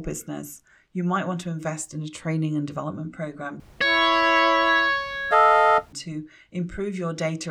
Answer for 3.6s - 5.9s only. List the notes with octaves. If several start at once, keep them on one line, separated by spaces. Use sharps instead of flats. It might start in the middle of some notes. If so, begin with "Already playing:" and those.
E4 C#5
A4 D#5 F5 E6